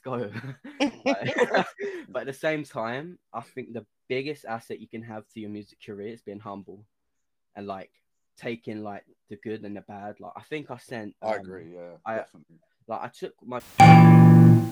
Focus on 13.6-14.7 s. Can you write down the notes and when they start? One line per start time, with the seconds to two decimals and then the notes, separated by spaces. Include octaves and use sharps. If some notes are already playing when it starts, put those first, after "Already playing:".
13.80 A#2 E3 G5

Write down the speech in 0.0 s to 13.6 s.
go. but, but at the same time, I think the biggest asset you can have to your music career is being humble, and like taking like the good and the bad. Like I think I sent. I um, agree. Yeah, I- definitely. like I took my